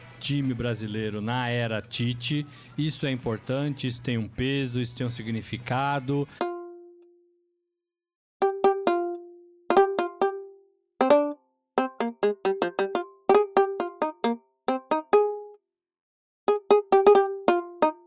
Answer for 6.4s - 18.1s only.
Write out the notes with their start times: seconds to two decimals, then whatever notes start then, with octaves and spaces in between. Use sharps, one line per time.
6.41 F4
8.42 G4
8.64 G4
8.87 F4
9.70 F4
9.77 G4
9.99 F4
10.21 G4
11.01 C4
11.10 D4
11.78 C4
12.00 A#3
12.23 G#3
12.45 G3
12.62 F3
12.79 G3
12.95 F4
13.29 G4
13.34 G#4
13.57 G4
13.80 F4
14.02 D#4
14.24 A#3
14.68 C4
14.91 D#4
15.13 G#4
16.48 G#4
16.70 G#4
16.92 G4
17.06 G#4
17.15 G4
17.48 F4
17.82 D#4